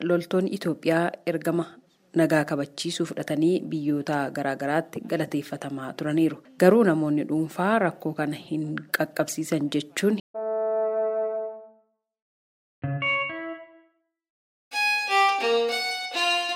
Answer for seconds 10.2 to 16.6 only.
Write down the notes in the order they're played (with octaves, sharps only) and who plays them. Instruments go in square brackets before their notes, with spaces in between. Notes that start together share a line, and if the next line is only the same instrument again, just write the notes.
[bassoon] A3
[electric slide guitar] C#3
C#5
E4
[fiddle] G#5
G4
A#3
F#5
F4